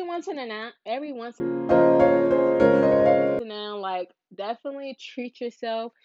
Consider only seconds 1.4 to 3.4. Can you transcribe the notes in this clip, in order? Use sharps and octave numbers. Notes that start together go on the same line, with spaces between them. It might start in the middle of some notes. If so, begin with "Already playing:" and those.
Already playing: C#3 F3 A#3 F4 G#4
C#3 F3 A#3 F4 C5 D#5
C#5 F5
G#4 C5
C#3 G#3 C4 F4 A#4 C#5
C5 D#5
C#5
D#5
C#5 F5